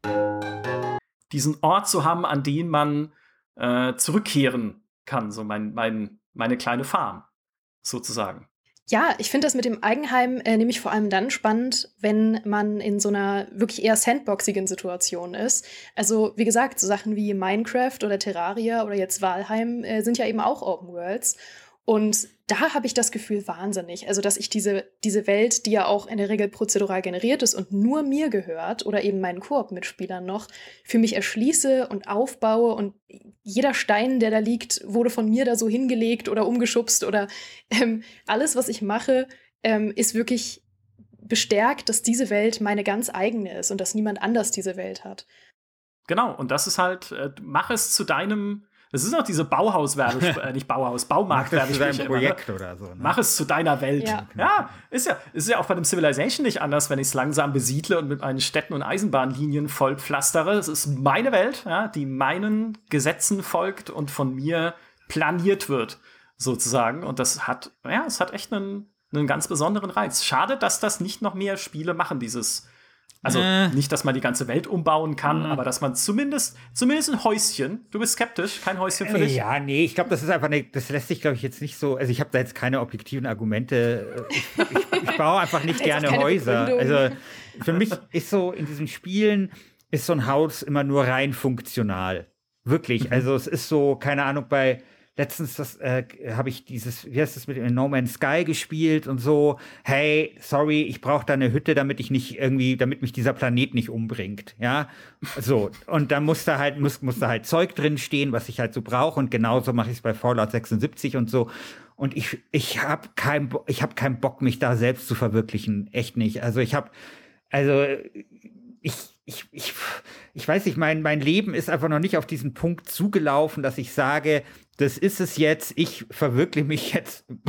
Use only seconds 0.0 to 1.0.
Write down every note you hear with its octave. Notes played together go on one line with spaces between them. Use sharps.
G#2
G5
B2
G#4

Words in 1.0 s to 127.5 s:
diesen Ort zu haben, an den man äh, zurückkehren kann, so mein, mein, meine kleine Farm sozusagen. Ja, ich finde das mit dem Eigenheim äh, nämlich vor allem dann spannend, wenn man in so einer wirklich eher sandboxigen Situation ist. Also wie gesagt, so Sachen wie Minecraft oder Terraria oder jetzt Walheim äh, sind ja eben auch Open Worlds. Und da habe ich das Gefühl wahnsinnig. Also, dass ich diese, diese Welt, die ja auch in der Regel prozedural generiert ist und nur mir gehört oder eben meinen Koop-Mitspielern noch, für mich erschließe und aufbaue und jeder Stein, der da liegt, wurde von mir da so hingelegt oder umgeschubst oder ähm, alles, was ich mache, ähm, ist wirklich bestärkt, dass diese Welt meine ganz eigene ist und dass niemand anders diese Welt hat. Genau, und das ist halt, äh, mach es zu deinem das ist auch diese Bauhaus-Werbesprüche, äh, nicht Bauhaus, Baumarkt-Werbesprüche. Projekt immer, ne? oder so. Ne? Mach es zu deiner Welt. Ja. ja, ist ja, ist ja auch bei dem Civilization nicht anders, wenn ich es langsam besiedle und mit meinen Städten und Eisenbahnlinien vollpflastere. Es ist meine Welt, ja, die meinen Gesetzen folgt und von mir planiert wird, sozusagen. Und das hat, ja, es hat echt einen, einen ganz besonderen Reiz. Schade, dass das nicht noch mehr Spiele machen, dieses also äh. nicht, dass man die ganze Welt umbauen kann, mhm. aber dass man zumindest, zumindest ein Häuschen. Du bist skeptisch, kein Häuschen für dich? Ja, nee, ich glaube, das ist einfach, eine, das lässt sich, glaube ich, jetzt nicht so. Also ich habe da jetzt keine objektiven Argumente. Ich, ich, ich baue einfach nicht gerne Häuser. Begründung. Also für mich ist so in diesen Spielen ist so ein Haus immer nur rein funktional. Wirklich. Mhm. Also es ist so, keine Ahnung, bei letztens das äh, habe ich dieses, wie heißt das mit No Man's Sky gespielt und so, hey, sorry, ich brauche da eine Hütte, damit ich nicht irgendwie, damit mich dieser Planet nicht umbringt, ja, so und da muss da halt muss muss da halt Zeug drin stehen, was ich halt so brauche und genauso mache ich es bei Fallout 76 und so. Und ich ich habe kein ich habe keinen Bock mich da selbst zu verwirklichen, echt nicht. Also ich habe also ich ich, ich, ich weiß nicht, mein, mein Leben ist einfach noch nicht auf diesen Punkt zugelaufen, dass ich sage, das ist es jetzt, ich verwirkliche mich jetzt